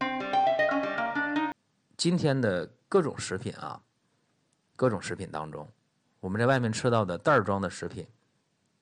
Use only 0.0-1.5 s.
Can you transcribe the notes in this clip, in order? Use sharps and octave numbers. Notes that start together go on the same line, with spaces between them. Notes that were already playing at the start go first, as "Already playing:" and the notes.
C4
G3
G5
E5
D#5
C#4
G3
A#3
D4
D#4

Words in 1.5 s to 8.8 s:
今天的各种食品啊，各种食品当中，我们在外面吃到的袋装的食品、